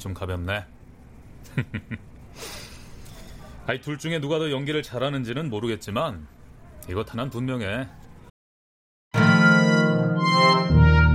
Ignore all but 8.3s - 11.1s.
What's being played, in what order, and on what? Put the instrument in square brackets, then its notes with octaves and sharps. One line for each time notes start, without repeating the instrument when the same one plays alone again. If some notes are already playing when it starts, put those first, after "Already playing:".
[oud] D#3 F3 A3 [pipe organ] B5
[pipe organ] B2
C3 C4 C6
[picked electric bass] D#2 A#2 [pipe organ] A#4